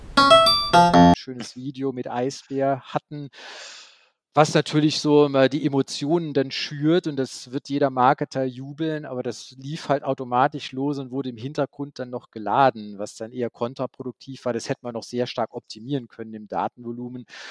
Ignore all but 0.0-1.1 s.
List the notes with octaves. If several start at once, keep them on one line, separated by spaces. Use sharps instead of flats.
C#4
E5
D6
F3
F2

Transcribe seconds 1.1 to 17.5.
schönes Video mit Eisbär hatten was natürlich so immer die Emotionen dann schürt und das wird jeder Marketer jubeln, aber das lief halt automatisch los und wurde im Hintergrund dann noch geladen, was dann eher kontraproduktiv war. Das hätte man noch sehr stark optimieren können im Datenvolumen.